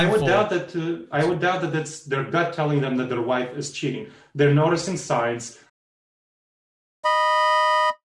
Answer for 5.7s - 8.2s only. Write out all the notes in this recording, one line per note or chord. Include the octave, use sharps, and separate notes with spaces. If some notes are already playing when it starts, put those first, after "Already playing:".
D#5 B5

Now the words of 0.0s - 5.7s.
I would doubt that. Uh, I would doubt that it's their gut telling them that their wife is cheating. They're noticing signs.